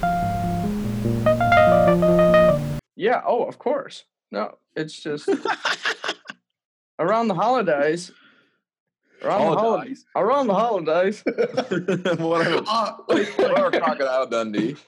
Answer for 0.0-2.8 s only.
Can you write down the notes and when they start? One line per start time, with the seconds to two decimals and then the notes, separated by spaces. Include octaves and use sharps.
0.02 F3 F5
0.22 G#2
0.44 F3
0.64 G#3
0.84 A#2
1.05 A#2
1.26 A#3 D#5
1.41 F5
1.47 G2
1.52 F5
1.57 D#5
1.67 F3 D5
1.87 F3 D5
2.02 D#5
2.09 F3
2.19 D#5
2.28 A#3
2.34 D#5
2.48 D3 D5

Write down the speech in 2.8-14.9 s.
Yeah. Oh, of course. No, it's just around the holidays. Around the holidays. Around the holidays. whatever. Uh, or Crocodile Dundee.